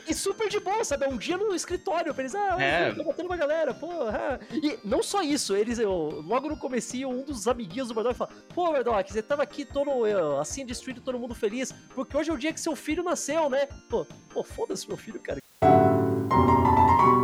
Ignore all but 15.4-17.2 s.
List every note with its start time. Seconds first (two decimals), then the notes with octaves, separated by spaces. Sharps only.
15.62 A1 G2 D3 F#3 E5 F#5
16.31 F#1 E2 B2 G3 A#5 C6
16.48 A#5 C6
16.65 A5 B5
16.77 A5 B5
16.88 A#5 C6
16.99 B2 G3 B5 C#6